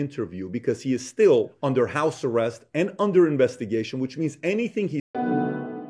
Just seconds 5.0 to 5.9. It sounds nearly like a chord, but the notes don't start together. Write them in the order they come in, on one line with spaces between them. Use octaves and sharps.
B3 D#3 F#3 A3 D3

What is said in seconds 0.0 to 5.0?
interview because he is still under house arrest and under investigation, which means anything he